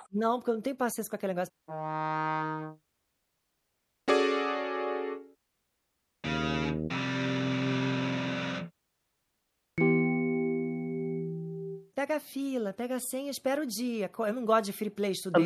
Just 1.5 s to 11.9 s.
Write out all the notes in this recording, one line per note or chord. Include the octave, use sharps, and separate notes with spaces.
D#3
C#4 F#4 G#4 A4 D5 G#5
D#2 C#3
F2 C3 G3
E3 B3 G4 C#7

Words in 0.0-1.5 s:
Não, porque eu não tenho paciência com aquele negócio.